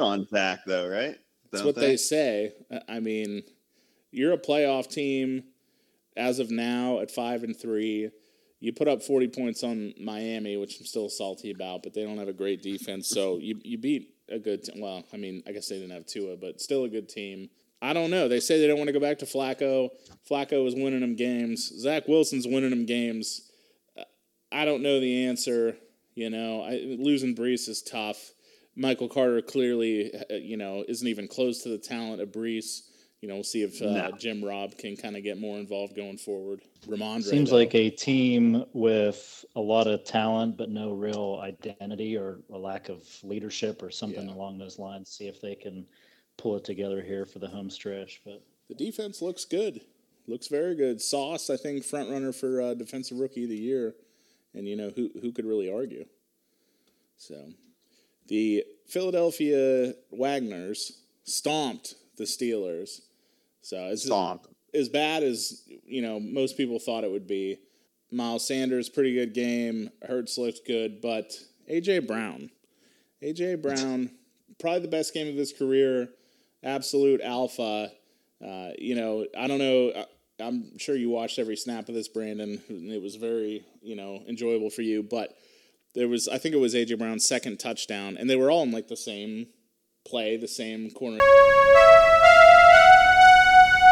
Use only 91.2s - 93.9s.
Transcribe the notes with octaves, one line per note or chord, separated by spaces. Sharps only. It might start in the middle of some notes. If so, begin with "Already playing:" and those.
Already playing: C#5
E5
F5
F#5
F#5